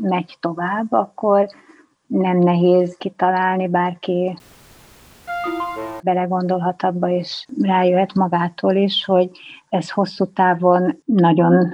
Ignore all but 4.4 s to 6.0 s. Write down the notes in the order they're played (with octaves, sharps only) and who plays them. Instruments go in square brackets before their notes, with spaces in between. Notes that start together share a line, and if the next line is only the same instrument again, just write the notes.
[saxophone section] F5
[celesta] E4 F4 D#6
C6
[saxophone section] A2